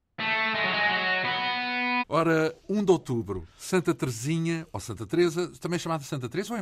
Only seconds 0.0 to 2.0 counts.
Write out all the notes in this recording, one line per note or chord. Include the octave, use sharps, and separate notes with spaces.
A3
G#3
F#3
G#3
F#3
B3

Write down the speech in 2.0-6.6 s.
Ora, 1 de outubro, Santa Teresinha, ou Santa Teresa, também chamada Santa Teresa, ou é